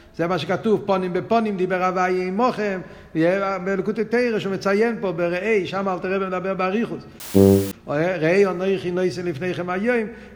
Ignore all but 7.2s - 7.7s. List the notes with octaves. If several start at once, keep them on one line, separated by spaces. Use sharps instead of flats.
G2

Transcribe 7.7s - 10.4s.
ראי אונכי נויסן לפניכם היום,